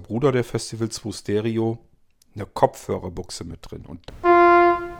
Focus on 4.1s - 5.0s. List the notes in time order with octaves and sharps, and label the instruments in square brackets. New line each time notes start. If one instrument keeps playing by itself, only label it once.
[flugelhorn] F4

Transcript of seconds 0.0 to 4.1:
Bruder, der Festival 2 Stereo, eine Kopfhörerbuchse mit drin. Und